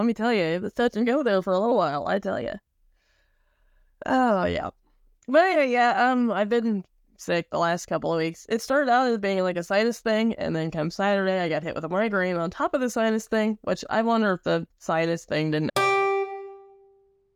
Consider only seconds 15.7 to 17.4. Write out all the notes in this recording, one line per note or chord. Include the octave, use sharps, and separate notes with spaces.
G4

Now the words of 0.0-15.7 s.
me tell you, it was touch and go there for a little while. I tell you. Oh yeah, but anyway, yeah. Um, I've been sick the last couple of weeks. It started out as being like a sinus thing, and then come Saturday, I got hit with a migraine on top of the sinus thing. Which I wonder if the sinus thing didn't